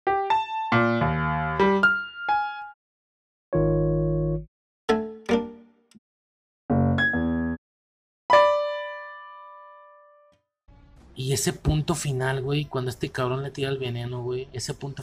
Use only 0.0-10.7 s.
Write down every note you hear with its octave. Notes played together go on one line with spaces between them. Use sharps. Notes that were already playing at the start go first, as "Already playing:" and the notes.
G4
A5
A#2
D#2
G3
F6
G#5
G#1 D#3 F4 C#5
D3 A3 E5 G#5
G3 A#3 D4
F#1
G#6
E2
D5 B5